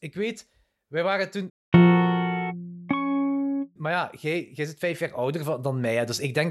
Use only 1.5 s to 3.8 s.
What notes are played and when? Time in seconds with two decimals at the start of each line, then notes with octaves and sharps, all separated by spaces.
1.74 F3 F#4 A4 A#4
2.91 C#4 C#6